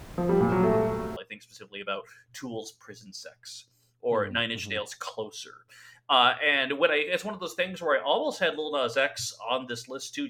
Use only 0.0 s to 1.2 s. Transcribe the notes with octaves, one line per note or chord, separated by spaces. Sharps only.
F3
G3
A#2
F#3
A3